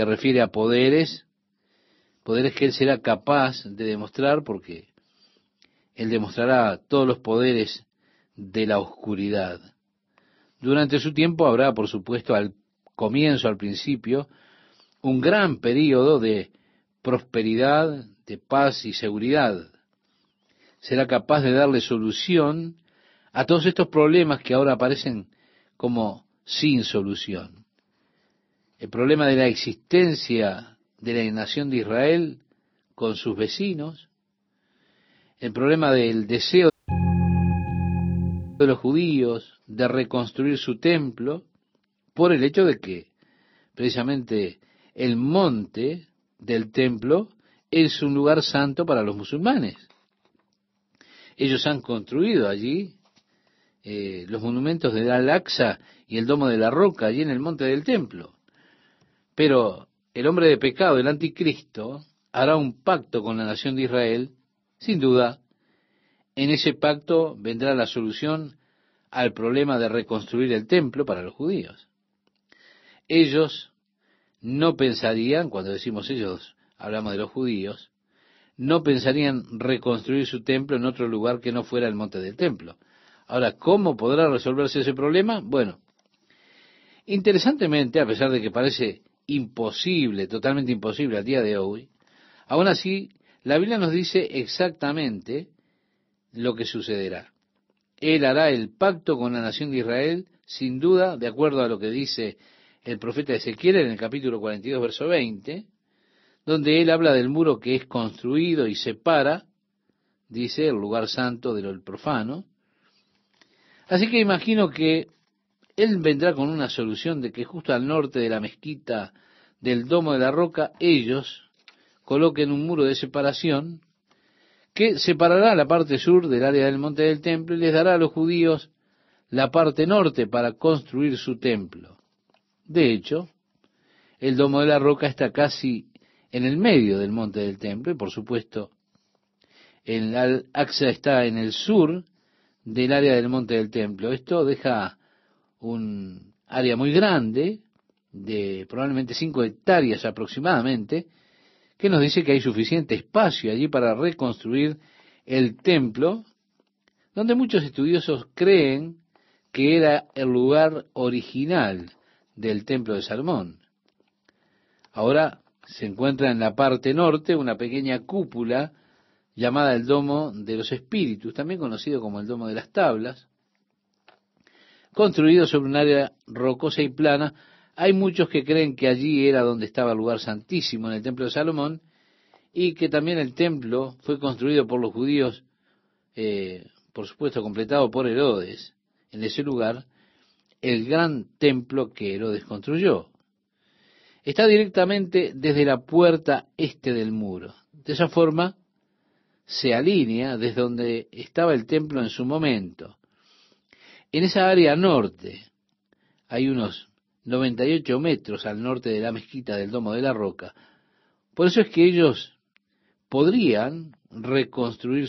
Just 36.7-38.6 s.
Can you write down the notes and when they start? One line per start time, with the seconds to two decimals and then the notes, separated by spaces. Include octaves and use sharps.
36.88 F2 C3 F3 G#5
37.67 F2 C3 F3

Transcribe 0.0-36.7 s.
refiere a poderes, poderes que él será capaz de demostrar porque él demostrará todos los poderes de la oscuridad. Durante su tiempo habrá, por supuesto, al comienzo, al principio, un gran período de prosperidad, de paz y seguridad. Será capaz de darle solución a todos estos problemas que ahora aparecen como sin solución. El problema de la existencia de la nación de Israel con sus vecinos, el problema del deseo